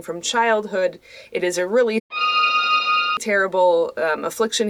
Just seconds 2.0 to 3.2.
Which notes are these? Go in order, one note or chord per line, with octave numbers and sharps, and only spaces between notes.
D#6 F6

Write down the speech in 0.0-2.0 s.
from childhood. It is a really